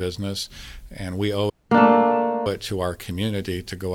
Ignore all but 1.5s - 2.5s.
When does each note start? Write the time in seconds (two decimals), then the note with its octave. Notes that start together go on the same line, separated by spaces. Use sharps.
1.71 A#3
1.74 D4
1.77 A3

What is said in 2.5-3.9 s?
it to our community to go